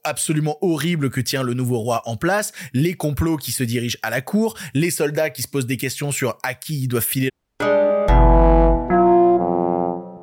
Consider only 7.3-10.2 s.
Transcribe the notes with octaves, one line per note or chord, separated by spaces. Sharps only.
G3 G#3 D4
G1 B2 E3
F#3 F4
F2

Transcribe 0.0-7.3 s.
absolument horrible que tient le nouveau roi en place, les complots qui se dirigent à la cour, les soldats qui se posent des questions sur à qui ils doivent filer